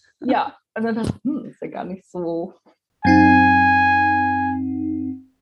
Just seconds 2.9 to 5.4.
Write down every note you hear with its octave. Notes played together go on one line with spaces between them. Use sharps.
F#2 C4 D#4 G#5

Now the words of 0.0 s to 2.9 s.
Ja, und dann dachte ich, hm, ist ja gar nicht so,